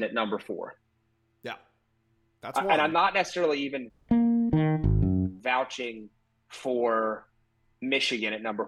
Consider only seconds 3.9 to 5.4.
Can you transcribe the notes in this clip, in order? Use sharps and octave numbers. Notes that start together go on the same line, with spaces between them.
A#3
D#3
G#1
F#2